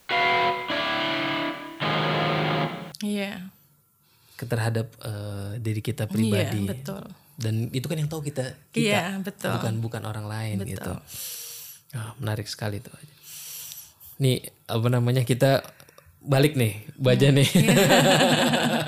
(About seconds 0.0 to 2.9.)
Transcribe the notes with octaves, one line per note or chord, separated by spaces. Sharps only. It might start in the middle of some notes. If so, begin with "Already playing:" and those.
F#4 B4 F5
D4 E4 D5
D3 D#3 F3 F#3 G#3